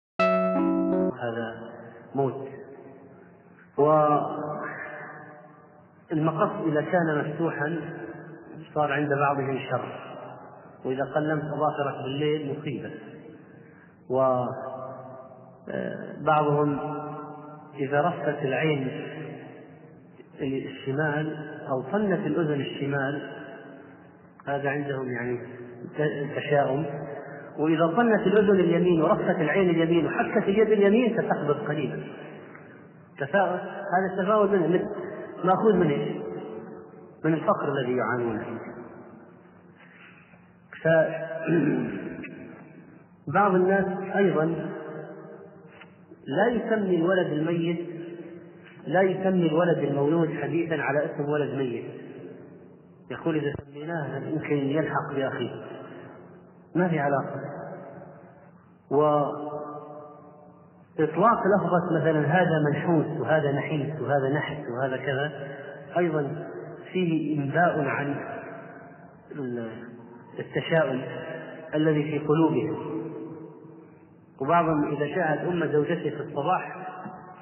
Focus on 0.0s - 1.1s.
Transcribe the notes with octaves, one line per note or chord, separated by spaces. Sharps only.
F#3 E5 E6
C#4 E4
F#3